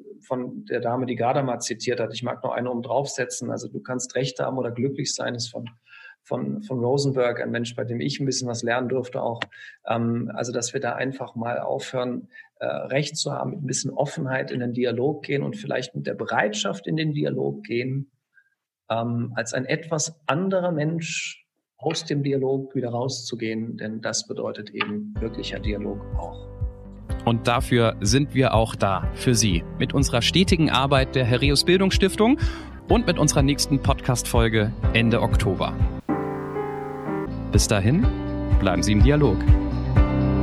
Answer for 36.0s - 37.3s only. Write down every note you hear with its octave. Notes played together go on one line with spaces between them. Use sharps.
F2 D3 G3
G#4
D#3 G3